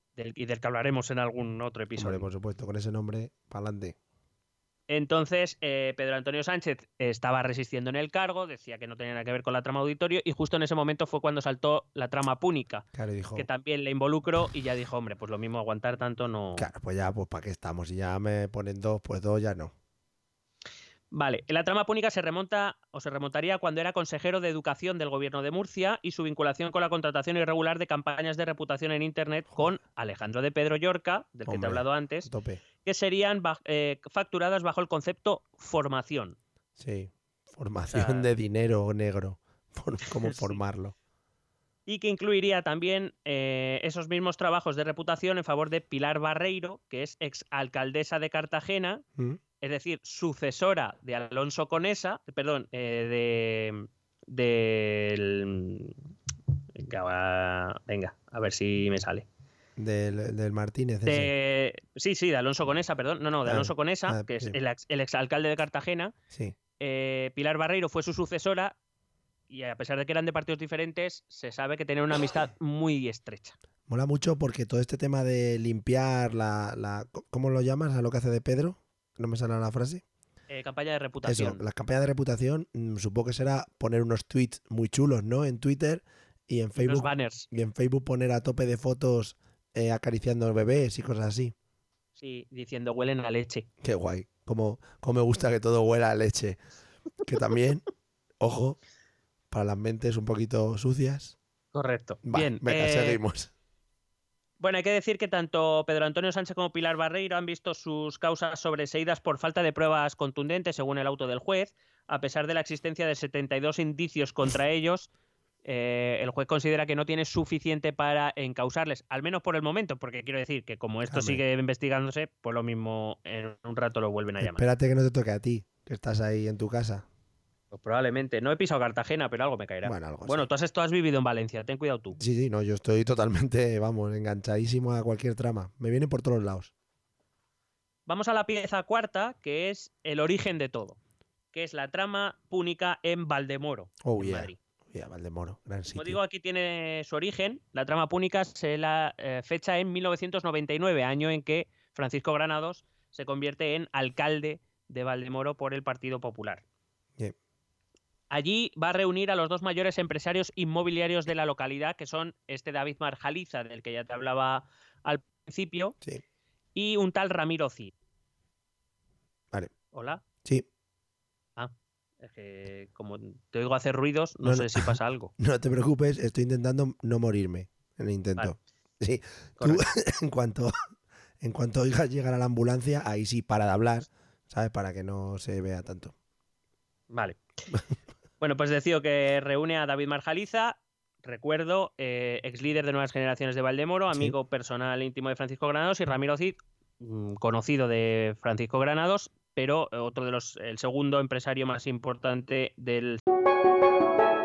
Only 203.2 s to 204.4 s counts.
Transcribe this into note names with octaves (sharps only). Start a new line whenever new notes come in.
F#4
C#5 G#5 C#6
F#4
C#5 G#5 C#6
E4
A4 E5 G#5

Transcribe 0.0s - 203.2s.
del- y del que hablaremos en algún otro episodio. Hombre, por supuesto, con ese nombre, para adelante. Entonces, eh, Pedro Antonio Sánchez estaba resistiendo en el cargo, decía que no tenía nada que ver con la trama auditorio, y justo en ese momento fue cuando saltó la trama púnica, Claro, dijo. que también le involucró y ya dijo, hombre, pues lo mismo aguantar tanto no. Claro, pues ya, pues para qué estamos. Si ya me ponen dos, pues dos ya no. Vale, la trama púnica se remonta o se remontaría cuando era consejero de educación del gobierno de Murcia y su vinculación con la contratación irregular de campañas de reputación en internet con Alejandro de Pedro Llorca, del que te he hablado antes, Tope. Que serían eh, facturadas bajo el concepto formación. Sí. Formación O sea- de dinero negro. For- ¿Cómo formarlo? y que incluiría también eh, esos mismos trabajos de reputación en favor de Pilar Barreiro, que es exalcaldesa de Cartagena, ¿Mm? es decir, sucesora de Alonso Conesa, perdón, eh, de va- venga, a ver si me sale. Del, del Martínez. De, sí, sí, de Alonso Conesa, perdón, no, no, de Ah, Alonso Conesa, ah, que es el, ex- el exalcalde de Cartagena. Sí. Eh, Pilar Barreiro fue su sucesora y a pesar de que eran de partidos diferentes, se sabe que tenían una amistad muy estrecha. Mola mucho porque todo este tema de limpiar la, la. ¿Cómo lo llamas a lo que hace de Pedro? No me sale la frase. Eh, campaña de reputación. Eso, las campañas de reputación, mm, supongo que será poner unos tweets muy chulos, ¿no? En Twitter y en Los Facebook. banners. Y en Facebook poner a tope de fotos eh, acariciando bebés y cosas así. Sí, diciendo huelen a leche. Qué guay. Como, como me gusta que todo huela a leche. Que también, ojo, para las mentes un poquito sucias. Correcto. Va, Bien. venga, eh, seguimos. Bueno, hay que decir que tanto Pedro Antonio Sánchez como Pilar Barreiro han visto sus causas sobreseídas por falta de pruebas contundentes, según el auto del juez. A pesar de la existencia de 72 indicios contra ellos, eh, el juez considera que no tiene suficiente para encausarles, al menos por el momento, porque quiero decir que como esto sigue investigándose, pues lo mismo en un rato lo vuelven a llamar. Espérate que no te toque a ti, que estás ahí en tu casa. Pues probablemente. No he pisado Cartagena, pero algo me caerá. Bueno, algo bueno tú, has, tú has vivido en Valencia, ten cuidado tú. Sí, sí, no, yo estoy totalmente, vamos, enganchadísimo a cualquier trama. Me viene por todos lados. Vamos a la pieza cuarta, que es el origen de todo, que es la trama púnica en Valdemoro, Oh, en yeah. Madrid. Valdemoro, gran Como digo, aquí tiene su origen. La trama púnica se la eh, fecha en 1999, año en que Francisco Granados se convierte en alcalde de Valdemoro por el Partido Popular. Allí va a reunir a los dos mayores empresarios inmobiliarios de la localidad, que son este David Marjaliza, del que ya te hablaba al principio, Sí, y un tal Ramiro Cid. vale. Hola. Sí, es que como te oigo hacer ruidos, no, No, sé no. si pasa algo. no te preocupes, estoy intentando no morirme en el intento. Vale. Sí, tú, en cuanto en cuanto oigas llegar a la ambulancia, ahí sí para de hablar, ¿sabes? Para que no se vea tanto. Vale. Bueno, pues decía que reúne a David Marjaliza, recuerdo, eh, ex líder de Nuevas Generaciones de Valdemoro, Sí. amigo personal íntimo de Francisco Granados, y Ramiro Cid, mm, conocido de Francisco Granados, pero otro de los, el segundo empresario más importante del